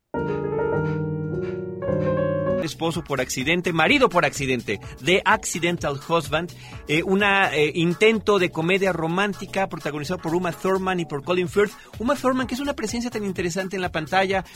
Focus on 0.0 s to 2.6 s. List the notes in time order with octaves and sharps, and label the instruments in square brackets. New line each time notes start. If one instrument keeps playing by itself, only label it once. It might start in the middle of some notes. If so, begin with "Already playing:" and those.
[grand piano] F2 D3 G3 A#4
G#4
G#4
A4
A#4
A4
G2 D#3 G3 A#4
A#2 F#3
C#5
G2 D#3 F#3 C5
C5
C#5
B2 G3 C#5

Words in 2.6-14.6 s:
esposo por accidente, marido por accidente, The Accidental Husband, eh, un eh, intento de comedia romántica protagonizado por Uma Thurman y por Colin Firth. Uma Thurman, que es una presencia tan interesante en la pantalla,